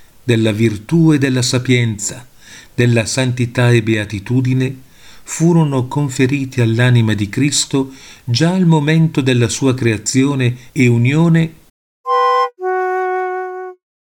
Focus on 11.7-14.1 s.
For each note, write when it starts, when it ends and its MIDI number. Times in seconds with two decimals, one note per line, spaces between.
12.05 12.44 71
12.05 12.44 79
12.05 12.44 84
12.57 13.68 66